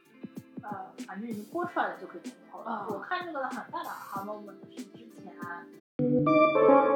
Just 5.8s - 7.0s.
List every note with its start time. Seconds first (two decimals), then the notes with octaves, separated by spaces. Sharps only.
5.99 D3 B3
6.26 D#4 D6
6.55 A4 C5 C#5
6.69 C#4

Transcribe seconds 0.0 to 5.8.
呃，反正已经播出来了就可以剧透了。啊我看这个的很大的 aha moment 是之前，